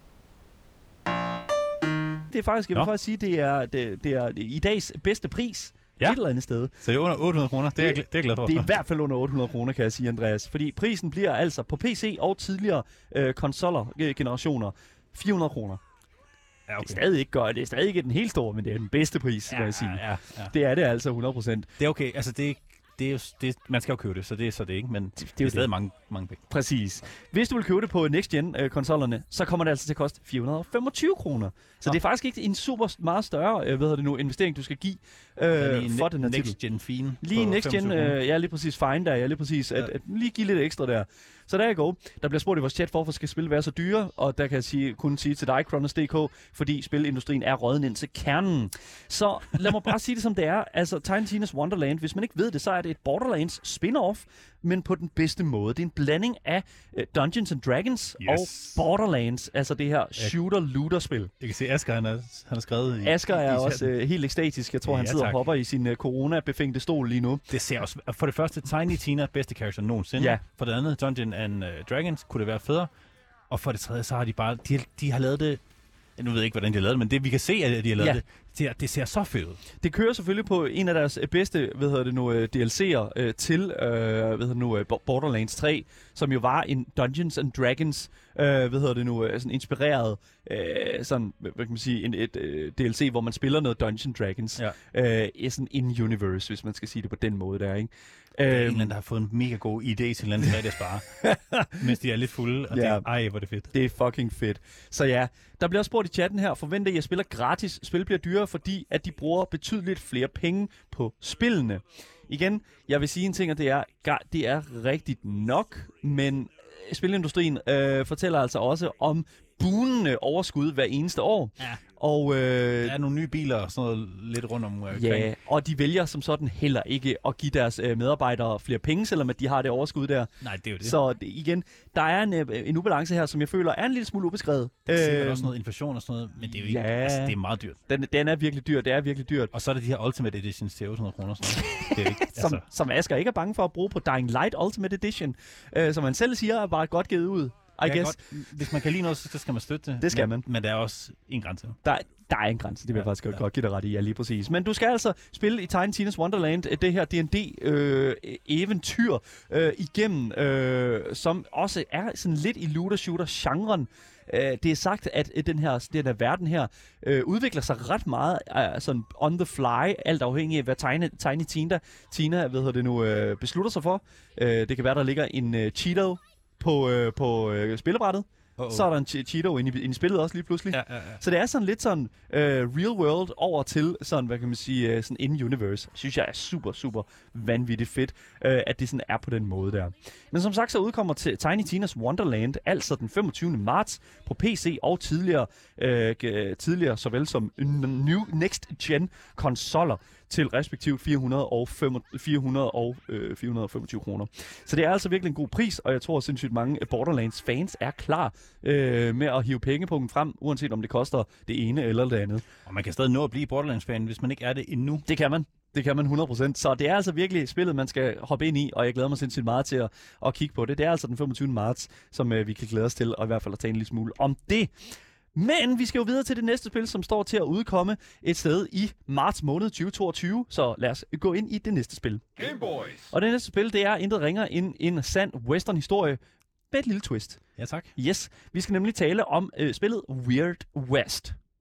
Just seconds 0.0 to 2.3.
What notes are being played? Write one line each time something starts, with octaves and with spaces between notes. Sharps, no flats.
A#1
D5
D#3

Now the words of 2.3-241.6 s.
Det er faktisk, jeg vil Nå. faktisk sige, det er, det, det er i dags bedste pris. Ja. Et eller andet sted. Så det er under 800 kroner. Det er, det er jeg glad for. Det er i hvert fald under 800 kroner, kan jeg sige, Andreas. Fordi prisen bliver altså på PC og tidligere øh, konsoller, øh, generationer, 400 kroner. ja, Det er stadig ikke godt, det er stadig ikke den helt store, men det er den bedste pris, ja, vil jeg sige. Ja, ja. Det er det altså 100 procent. Det er okay. Altså, det det er jo, det, man skal jo købe det, så det er så det ikke, men det, det er jo stadig det. mange, mange penge. Præcis. Hvis du vil købe det på Next Gen øh, så kommer det altså til at koste 425 kroner. Så Nå. det er faktisk ikke en super meget større, øh, hvad det nu, investering, du skal give Øh, lige for den her. Next Gen Fien. Lige Next Gen, 25 kroner. øh, ja lige præcis fine der, ja lige præcis, at, Ja. at lige give lidt ekstra der. Så der er go. Der bliver spurgt i vores chat, hvorfor skal spil være så dyre, og der kan jeg sige, kun sige til dig, Kronos.dk, fordi spilindustrien er råden ind til kernen. Så lad mig bare sige det som det er. Altså, Tiny Tina's Wonderland, hvis man ikke ved det, så er det et Borderlands spin-off, men på den bedste måde. Det er en blanding af uh, Dungeons and Dragons Yes. og Borderlands, altså det her shooter-looter-spil. Jeg kan se, Asger, han har, han har skrevet i... Asger er i også chatten. uh, helt ekstatisk. Jeg tror, Ja, han sidder tak. og hopper i sin uh, corona-befængte stol lige nu. Det ser også... For det første, Tiny Tina, bedste karakter nogensinde. Ja. For det andet, Dungeon and uh, Dragons, kunne det være federe. Og for det tredje, så har de bare... De, de har lavet det... Nu ved jeg ikke, hvordan de har lavet det, men det vi kan se, at de har lavet Ja. det, det, er- det ser så fedt ud. Det kører selvfølgelig på en af deres øh, bedste, hvad hedder det nu, øh, DLC'er øh, til, øh, hvad hedder det nu, Bo- Borderlands 3, som jo var en Dungeons and Dragons, øh, hvad hedder det nu, sådan inspireret, øh, sådan, hvad kan man sige, en, et øh, DLC, hvor man spiller noget Dungeons Dragons, Ja. øh, i sådan in-universe, hvis man skal sige det på den måde der, ikke? Der er en Øhm, eller anden, der har fået en mega god idé til en eller anden spare. mens de er lidt fulde, og Ja. det, ej, hvor er det fedt. Det er fucking fedt. Så ja, der bliver også spurgt i chatten her, forventer I at spiller gratis? Spil bliver dyrere, fordi at de bruger betydeligt flere penge på spillene. Igen, jeg vil sige en ting, og det er, det er rigtigt nok, men spilindustrien øh, fortæller altså også om bunende overskud hver eneste år. Ja. Og øh, Der er nogle nye biler og sådan noget lidt rundt om øh, Ja, og de vælger som sådan heller ikke at give deres øh, medarbejdere flere penge, selvom at de har det overskud der. Nej, det er jo det. Så det, igen, der er en, øh, en ubalance her, som jeg føler er en lille smule ubeskrevet. Der er sikkert Øhm, også noget inflation og sådan noget, men det er jo ikke, ja. altså, det er meget dyrt. den, den er virkelig dyr, det er virkelig dyrt. Og så er der de her Ultimate Editions til 800 kroner. Sådan noget. Det er ikke, Som, altså, som Asger ikke er bange for at bruge på Dying Light Ultimate Edition, øh, som han selv siger er bare godt givet ud. I jeg guess. Godt, hvis man kan lide noget, så skal man støtte det. Det skal men, man. Men der er også en grænse. Der, der er en grænse, det vil jeg Ja, faktisk ja. godt give dig ret i, ja, lige præcis. Men du skal altså spille i Tiny Tina's Wonderland, øh, det her D&D-eventyr øh, igennem, øh, som også er sådan lidt i looter-shooter-genren. Øh, det er sagt, at øh, den her, den her verden her øh, udvikler sig ret meget øh, sådan on the fly, alt afhængig af, hvad Tiny, Tiny Tina, Tina hvad hedder det nu, øh, beslutter sig for. Øh, det kan være, der ligger en øh, Cheeto på, øh, på øh, spillebrættet. Uh-oh. Så er der en Che- Cheeto inde i, inde i spillet også lige pludselig. Ja, ja, ja. Så det er sådan lidt sådan øh, real world over til sådan, hvad kan man sige, øh, sådan in-universe. Synes jeg er super, super vanvittigt fedt, øh, at det sådan er på den måde der. Men som sagt, så udkommer til Tiny Tina's Wonderland, altså den 25. marts på PC og tidligere, øh, tidligere såvel som new next gen konsoller til respektivt 400 og, 5, 400 og øh, 425 kroner. Så det er altså virkelig en god pris, og jeg tror sindssygt mange Borderlands fans er klar øh, med at hive pengepunkten frem, uanset om det koster det ene eller det andet. Og man kan stadig nå at blive Borderlands-fan, hvis man ikke er det endnu. Det kan man. Det kan man 100%. Så det er altså virkelig spillet, man skal hoppe ind i, og jeg glæder mig sindssygt meget til at, at kigge på det. Det er altså den 25. marts, som øh, vi kan glæde os til, og i hvert fald at tage en lille smule om det. Men vi skal jo videre til det næste spil, som står til at udkomme et sted i marts måned 2022. Så lad os gå ind i det næste spil. Game Boys! Og det næste spil, det er intet ringer end en sand western historie med et lille twist. Ja, tak. Yes, vi skal nemlig tale om øh, spillet Weird West.